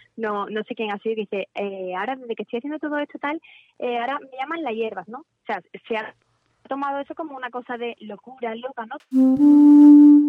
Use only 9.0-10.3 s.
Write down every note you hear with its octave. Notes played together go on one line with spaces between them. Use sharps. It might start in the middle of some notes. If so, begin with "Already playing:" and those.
C4
D4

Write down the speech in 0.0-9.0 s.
no, no sé quién ha sido, que dice, eh, ahora desde que estoy haciendo todo esto tal, eh, ahora me llaman las hierbas, ¿no? O sea, se ha tomado eso como una cosa de locura, loca, ¿no?